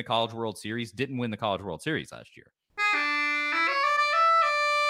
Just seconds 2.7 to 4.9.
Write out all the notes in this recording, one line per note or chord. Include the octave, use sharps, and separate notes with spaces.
G#4
D4
E4
C#5
D5
D5
E5
D5